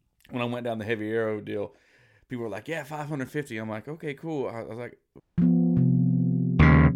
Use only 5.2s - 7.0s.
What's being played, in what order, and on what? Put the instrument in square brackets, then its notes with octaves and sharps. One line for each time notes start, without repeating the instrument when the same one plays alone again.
[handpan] F3 B3
C3
[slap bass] D#2 C#3